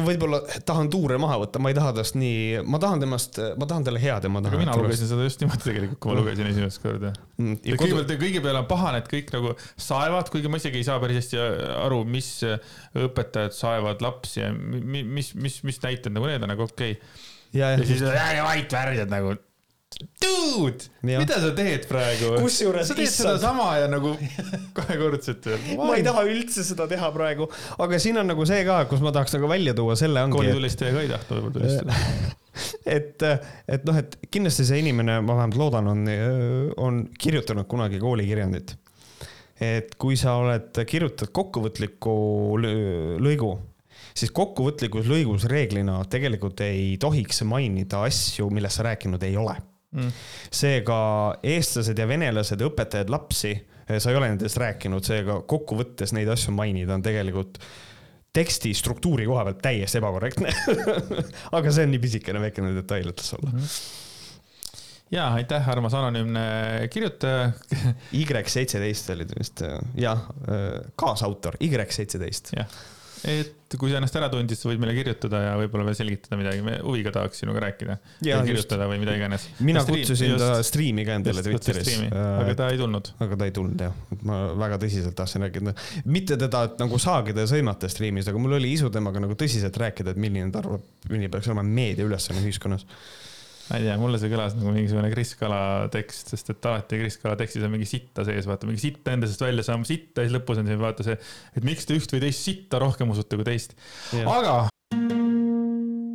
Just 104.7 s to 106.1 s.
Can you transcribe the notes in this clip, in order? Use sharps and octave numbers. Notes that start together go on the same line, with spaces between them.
A#3
A#3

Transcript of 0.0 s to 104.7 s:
võib-olla tahan tuure maha võtta, ma ei taha tast nii, ma tahan temast, ma tahan talle head ja ma tahan. mina lugesin seda just niimoodi tegelikult, kui ma lugesin esimest korda mm,. kõigepealt, kõige peale on pahane, et kõik nagu saevad, kuigi ma isegi ei saa päris hästi aru, mis õpetajad saevad lapsi ja mis, mis, mis, mis näited nagu need on nagu okei okay.. ja, ja siis jääge vait, värjad nagu Dude, mida sa teed praegu? kusjuures. sa teed issand. sedasama ja nagu kahekordselt veel. ma ei taha üldse seda teha praegu, aga siin on nagu see ka, kus ma tahaks nagu välja tuua selle ongi. koolitulistaja ka ei tahta võib-olla tulistada et, et noh, et kindlasti see inimene, ma vähemalt loodan, on, on kirjutanud kunagi koolikirjandit. et kui sa oled, kirjutad kokkuvõtliku lõigu siis kokkuvõtlikus lõigus reeglina tegelikult ei tohiks mainida asju, millest sa rääkinud ei ole mm.. seega eestlased ja venelased, õpetajad lapsi, eh, sa ei ole nendest rääkinud, seega kokkuvõttes neid asju mainida on tegelikult teksti struktuuri koha pealt täiesti ebakorrektne aga see on nii pisikene väikene detail, et las olla mm. -hmm ja aitäh, armas anonüümne kirjutaja. Y17 oli ta vist, jah, kaasautor, Y17. jah et kui sa ennast ära tundid, sa võid meile kirjutada ja võib-olla veel selgitada midagi, me huviga tahaks sinuga rääkida. kirjutada või mida iganes. mina stream, kutsusin just, ta striimi ka endale Twitteris. aga ta ei tulnud. aga ta ei tulnud jah, ma väga tõsiselt tahtsin rääkida, mitte teda nagu saagida ja sõimata striimis, aga mul oli isu temaga nagu tõsiselt rääkida, et milline ta arvab, milline peaks olema meedia ülesanne ühiskonnas ma ei tea, mulle see kõlas nagu mingisugune Kris Kala tekst, sest et alati Kris Kala tekstis on mingi sitta sees, vaata mingi sitta endast välja saama, sitta ja siis lõpus on siin vaata see, et miks te üht või teist sitta rohkem usute kui teist. aga